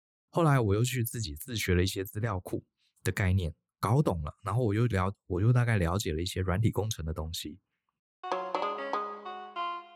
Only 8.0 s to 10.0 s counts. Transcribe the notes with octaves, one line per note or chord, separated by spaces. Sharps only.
F#4
F#3 F4
F#3 D4
G#3
C#4
G#3
F#4
F4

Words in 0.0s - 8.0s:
后来我又去自己自学了一些资料库的概念，搞懂了，然后我又了，我又大概了解了一些软体工程的东西。